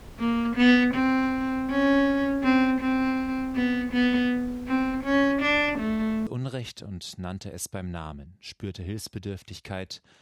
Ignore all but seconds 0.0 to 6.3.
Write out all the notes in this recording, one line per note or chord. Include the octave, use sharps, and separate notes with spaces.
A#3
B3
C4
C#4
C4
C4
B3
B3
C4
C#4
D4
A3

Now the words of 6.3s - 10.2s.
Unrecht und nannte es beim Namen, spürte Hilfsbedürftigkeit,